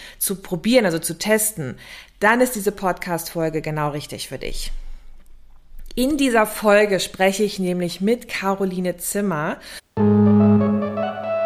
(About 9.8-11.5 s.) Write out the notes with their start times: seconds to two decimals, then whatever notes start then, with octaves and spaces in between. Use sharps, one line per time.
9.97 G#2 G#3 A4
10.26 D5
10.40 E5
10.61 C#5
10.82 D5
10.97 E5
11.03 F#5
11.24 E5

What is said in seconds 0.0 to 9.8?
zu probieren, also zu testen, dann ist diese Podcast-Folge genau richtig für dich. In dieser Folge spreche ich nämlich mit Caroline Zimmer